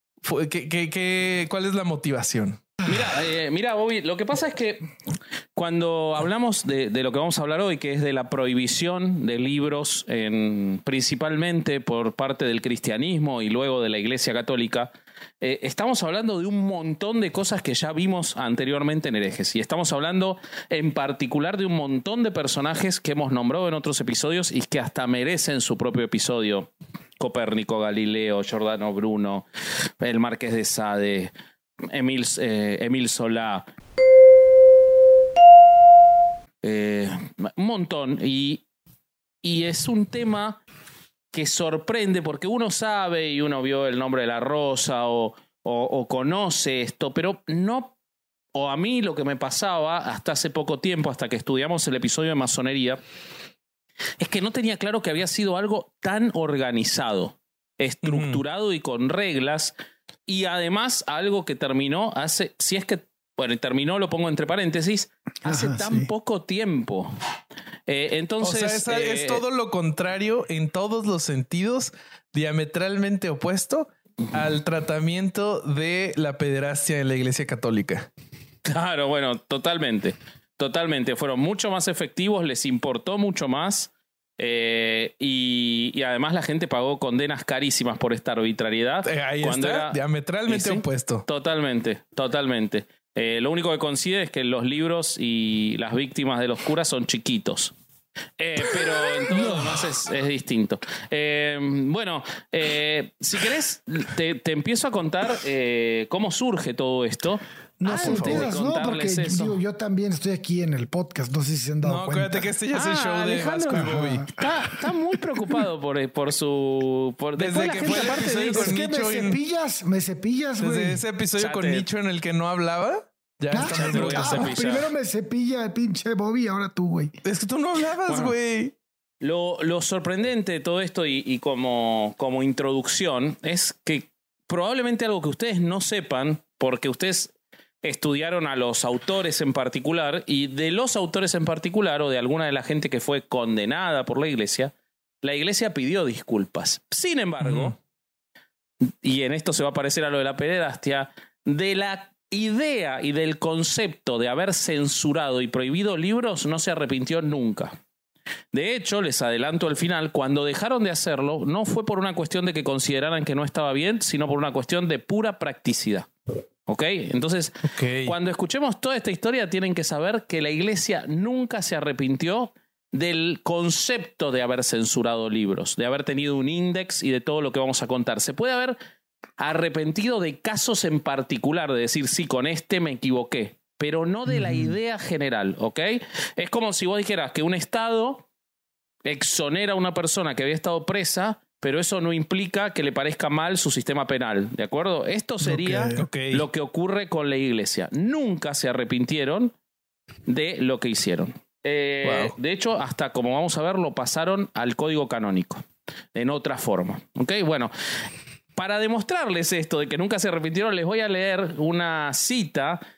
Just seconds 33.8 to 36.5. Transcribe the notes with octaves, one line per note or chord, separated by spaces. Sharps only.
C5
F5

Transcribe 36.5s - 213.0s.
eh, un montón. Y, y es un tema que sorprende porque uno sabe y uno vio el nombre de la rosa o, o- o conoce esto, pero no, o a mí lo que me pasaba hasta hace poco tiempo, hasta que estudiamos el episodio de masonería, es que no tenía claro que había sido algo tan organizado, estructurado y con reglas, y además algo que terminó hace, si es que bueno, terminó, lo pongo entre paréntesis, hace Ajá, tan sí. poco tiempo. Eh, O entonces. sea, es, eh, es todo lo contrario en todos los sentidos, diametralmente opuesto al tratamiento de la pederastia en la iglesia católica. Claro, bueno, totalmente. Totalmente. Fueron mucho más efectivos, les importó mucho más. eh, y, y además la gente pagó condenas carísimas por esta arbitrariedad. Eh, Ahí cuando está, era- diametralmente Y sí. opuesto. Totalmente, totalmente. Eh, lo único que coincide es que los libros y las víctimas de los curas son chiquitos. Eh, pero en todo lo demás es, es distinto. Eh, bueno, eh, si querés, te, te empiezo a contar eh, cómo surge todo esto. No de enteras, ¿no? Porque contarles eso. digo, yo también estoy aquí en el podcast. No sé si se han dado No, cuenta. acuérdate que este ya es el Ah, show de. Vasco y Bobby. Está, está muy preocupado por, por su. Por, Desde que fue el aparte episodio Es que me en- cepillas, me cepillas, güey. Desde ese episodio con. Nicho en el que no hablaba, ya Ah, está muy te voy a ah, cepillar. primero me cepilla el pinche Bobby, ahora tú, güey. Es que tú no hablabas, Bueno. güey. Lo, lo sorprendente de todo esto y, y como, como introducción es que probablemente algo que ustedes no sepan, porque ustedes estudiaron a los autores en particular, y de los autores en particular, o de alguna de la gente que fue condenada por la iglesia, la iglesia pidió disculpas. Sin embargo, y en esto se va a parecer a lo de la pederastia, de la idea y del concepto de haber censurado y prohibido libros no se arrepintió nunca. De hecho, les adelanto al final, cuando dejaron de hacerlo, no fue por una cuestión de que consideraran que no estaba bien, sino por una cuestión de pura practicidad. ¿Ok? Entonces, cuando escuchemos toda esta historia, tienen que saber que la iglesia nunca se arrepintió del concepto de haber censurado libros, de haber tenido un índice y de todo lo que vamos a contar. Se puede haber arrepentido de casos en particular, de decir, sí, con este me equivoqué, pero no de la idea general, ¿ok? Es como si vos dijeras que un Estado exonera a una persona que había estado presa, pero eso no implica que le parezca mal su sistema penal, ¿de acuerdo? Esto sería lo que ocurre con la iglesia. Nunca se arrepintieron de lo que hicieron. Eh, Wow. De hecho, hasta como vamos a ver, lo pasaron al código canónico, en otra forma. ¿Ok? Bueno, para demostrarles esto de que nunca se arrepintieron, les voy a leer una cita